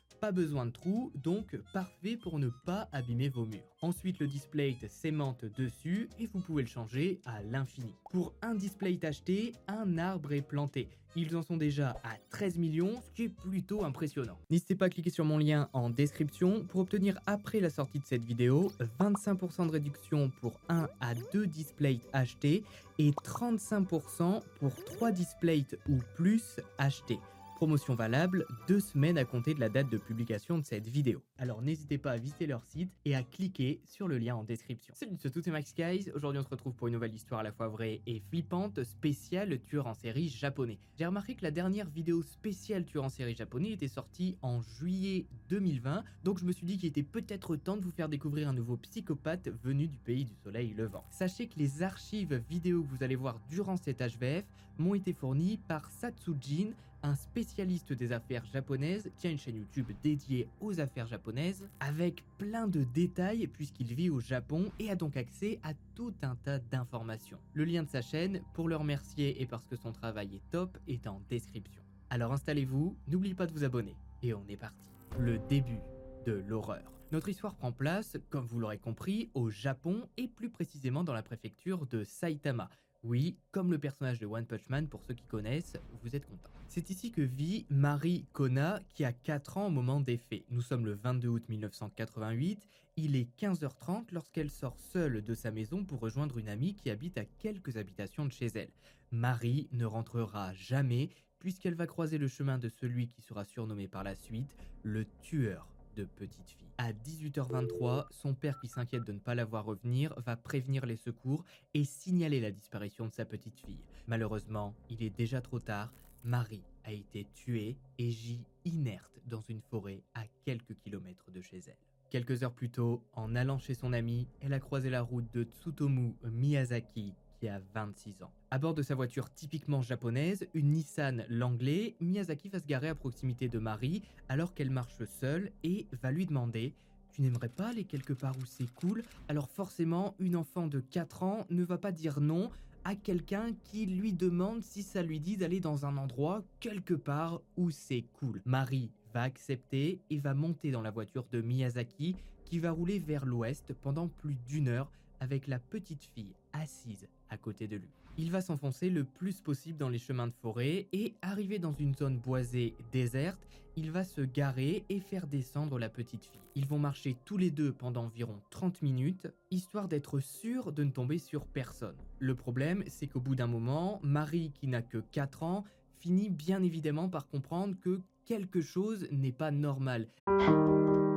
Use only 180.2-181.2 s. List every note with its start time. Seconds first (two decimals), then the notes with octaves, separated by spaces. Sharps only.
180.27 G3
180.47 D#3
180.67 G3
180.88 G3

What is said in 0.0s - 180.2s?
Pas besoin de trous, donc parfait pour ne pas abîmer vos murs. Ensuite, le display s'aimante dessus et vous pouvez le changer à l'infini. Pour un display acheté, un arbre est planté. Ils en sont déjà à 13 millions, ce qui est plutôt impressionnant. N'hésitez pas à cliquer sur mon lien en description pour obtenir après la sortie de cette vidéo 25% de réduction pour 1 à 2 displays achetés et 35% pour 3 displays ou plus achetés. Promotion valable deux semaines à compter de la date de publication de cette vidéo. Alors n'hésitez pas à visiter leur site et à cliquer sur le lien en description. Salut tout, c'est Max Guys. Aujourd'hui on se retrouve pour une nouvelle histoire à la fois vraie et flippante, spéciale tueur en série japonais. J'ai remarqué que la dernière vidéo spéciale tueur en série japonais était sortie en juillet 2020, donc je me suis dit qu'il était peut-être temps de vous faire découvrir un nouveau psychopathe venu du pays du soleil levant. Sachez que les archives vidéo que vous allez voir durant cet HVF m'ont été fournies par Satsujin, un spécialiste des affaires japonaises qui a une chaîne YouTube dédiée aux affaires japonaises avec plein de détails puisqu'il vit au Japon et a donc accès à tout un tas d'informations. Le lien de sa chaîne, pour le remercier et parce que son travail est top, est en description. Alors installez-vous, n'oubliez pas de vous abonner et on est parti. Le début de l'horreur. Notre histoire prend place, comme vous l'aurez compris, au Japon et plus précisément dans la préfecture de Saitama, oui, comme le personnage de One Punch Man, pour ceux qui connaissent, vous êtes content. C'est ici que vit Marie Kona, qui a 4 ans au moment des faits. Nous sommes le 22 août 1988, il est 15h30 lorsqu'elle sort seule de sa maison pour rejoindre une amie qui habite à quelques habitations de chez elle. Marie ne rentrera jamais puisqu'elle va croiser le chemin de celui qui sera surnommé par la suite le tueur de petite fille. À 18h23, son père qui s'inquiète de ne pas la voir revenir va prévenir les secours et signaler la disparition de sa petite fille. Malheureusement, il est déjà trop tard, Marie a été tuée et gît inerte dans une forêt à quelques kilomètres de chez elle. Quelques heures plus tôt, en allant chez son ami, elle a croisé la route de Tsutomu Miyazaki, qui a 26 ans. À bord de sa voiture typiquement japonaise, une Nissan Langley, Miyazaki va se garer à proximité de Marie alors qu'elle marche seule et va lui demander tu n'aimerais pas aller quelque part où c'est cool? Alors forcément, une enfant de 4 ans ne va pas dire non à quelqu'un qui lui demande si ça lui dit d'aller dans un endroit quelque part où c'est cool. Marie va accepter et va monter dans la voiture de Miyazaki qui va rouler vers l'ouest pendant plus d'une heure avec la petite fille assise à côté de lui. Il va s'enfoncer le plus possible dans les chemins de forêt et arrivé dans une zone boisée déserte, il va se garer et faire descendre la petite fille. Ils vont marcher tous les deux pendant environ 30 minutes, histoire d'être sûr de ne tomber sur personne. Le problème, c'est qu'au bout d'un moment, Marie, qui n'a que 4 ans, finit bien évidemment par comprendre que quelque chose n'est pas normal.